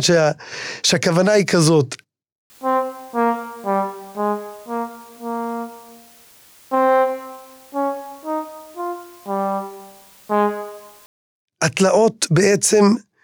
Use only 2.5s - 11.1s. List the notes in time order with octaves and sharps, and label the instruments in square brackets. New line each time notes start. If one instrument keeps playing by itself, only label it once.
[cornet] C4
A#3
G3
G#3
A#3
A#3
C4
C#4
D#4
F4
G3
G#3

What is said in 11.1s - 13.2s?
התלאות בעצם